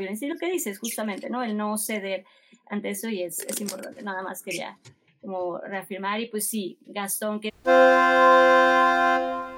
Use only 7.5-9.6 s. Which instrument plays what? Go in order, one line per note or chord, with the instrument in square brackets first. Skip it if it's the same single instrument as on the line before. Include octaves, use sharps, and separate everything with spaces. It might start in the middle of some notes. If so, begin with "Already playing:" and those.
[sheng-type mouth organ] C4 F4 C5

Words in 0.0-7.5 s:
violencia. Y lo que dices justamente, ¿no? El no ceder ante eso y es, es importante. Nada más quería como reafirmar y pues sí, Gastón que